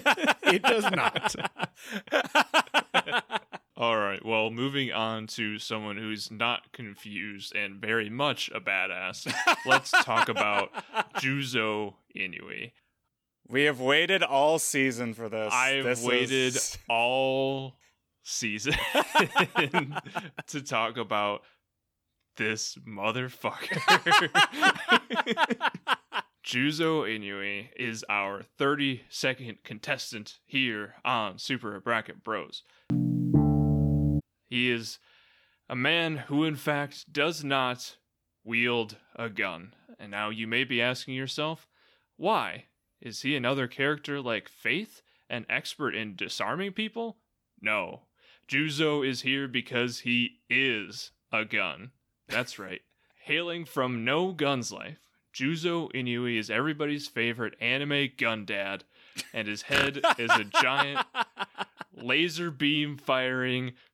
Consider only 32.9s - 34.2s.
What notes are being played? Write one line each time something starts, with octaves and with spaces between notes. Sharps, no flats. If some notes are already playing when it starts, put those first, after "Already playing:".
Already playing: C3 F3 A#3 D4
D#2 D3 A3 D4